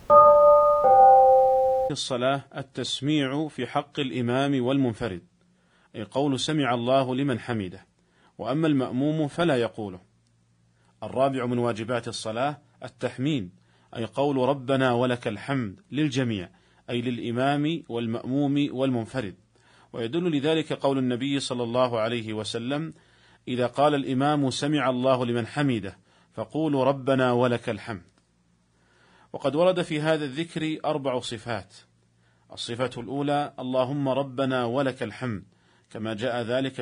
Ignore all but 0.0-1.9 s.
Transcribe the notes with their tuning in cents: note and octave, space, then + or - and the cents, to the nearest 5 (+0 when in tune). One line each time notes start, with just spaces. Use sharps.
D5 +0 A5 +10 D#6 -25
C5 +0 G5 +0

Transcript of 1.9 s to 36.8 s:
الصلاة التسميع في حق الإمام والمنفرد أي قول سمع الله لمن حمده وأما المأموم فلا يقوله. الرابع من واجبات الصلاة التحميد أي قول ربنا ولك الحمد للجميع أي للإمام والمأموم والمنفرد. ويدل لذلك قول النبي صلى الله عليه وسلم إذا قال الإمام سمع الله لمن حمده فقولوا ربنا ولك الحمد. وقد ورد في هذا الذكر أربع صفات. الصفة الأولى اللهم ربنا ولك الحمد كما جاء ذلك